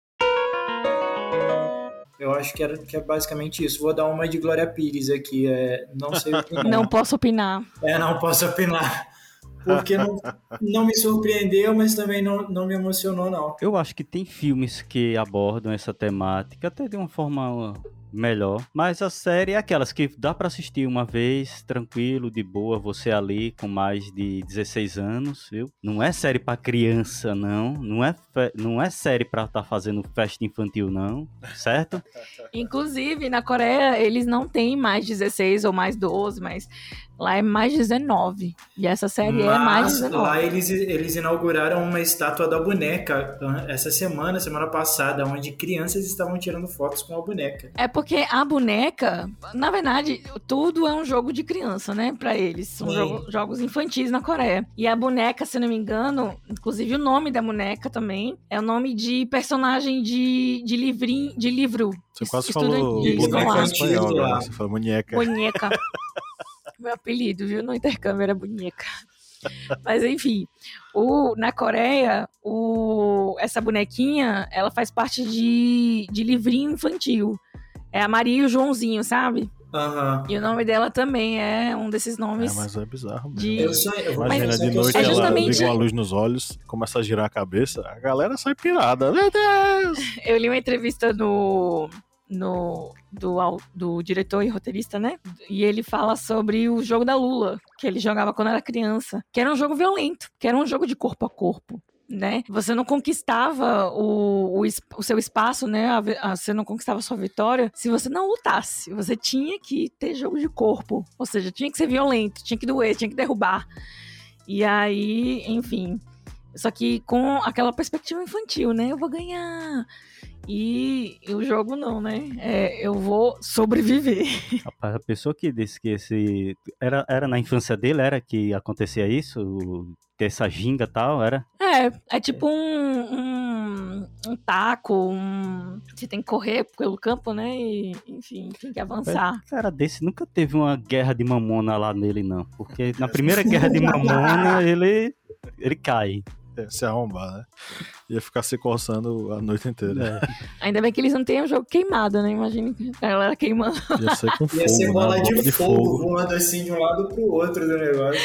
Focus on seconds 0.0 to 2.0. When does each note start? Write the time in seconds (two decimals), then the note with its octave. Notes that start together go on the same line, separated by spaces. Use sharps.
0.21 A#4 B4
0.36 C#5
0.53 F4
0.68 A#3
0.84 D#4 C#5
1.01 F#4
1.16 G#3
1.32 D#3 B4
1.40 C#5
1.49 B3 D#5